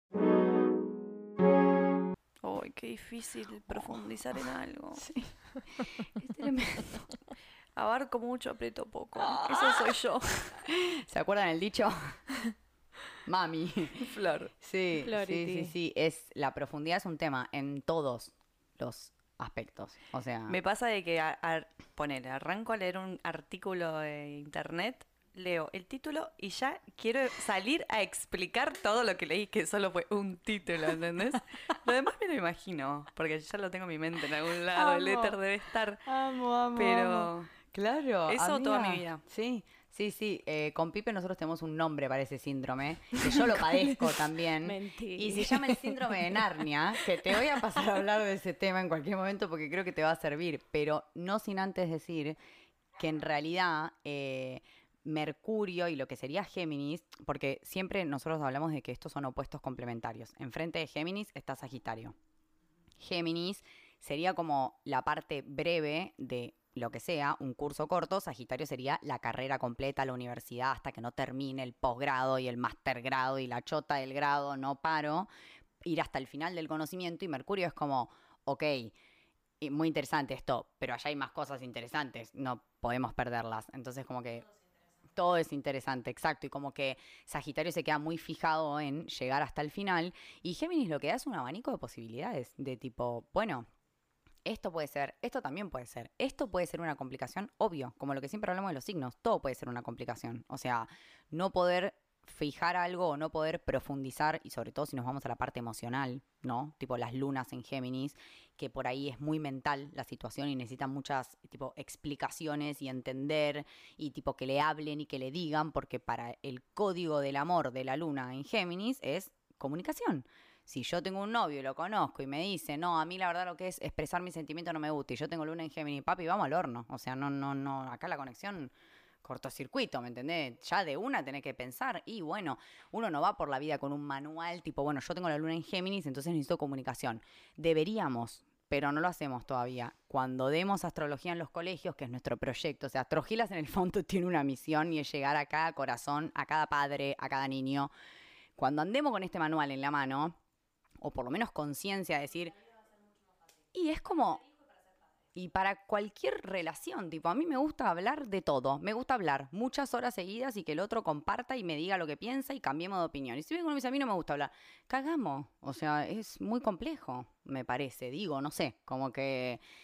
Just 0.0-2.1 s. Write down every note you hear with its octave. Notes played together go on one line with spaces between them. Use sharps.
F#3 G#3 B3 D#4 A4
F#3 C#4 G#4 C#5